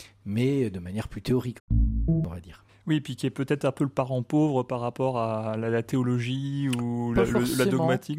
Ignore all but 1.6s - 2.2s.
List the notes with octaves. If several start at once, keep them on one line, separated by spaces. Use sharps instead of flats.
A1
E3